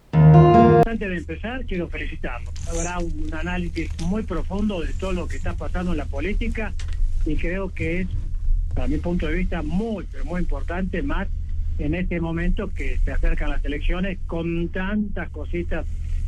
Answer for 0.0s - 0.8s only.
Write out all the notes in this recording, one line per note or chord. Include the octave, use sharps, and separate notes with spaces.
D#2
F4
A#3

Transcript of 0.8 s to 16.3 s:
Antes de empezar, quiero felicitarlo. Habrá un análisis muy profundo de todo lo que está pasando en la política y creo que es, para mi punto de vista, muy, pero muy importante, más en este momento que se acercan las elecciones con tantas cositas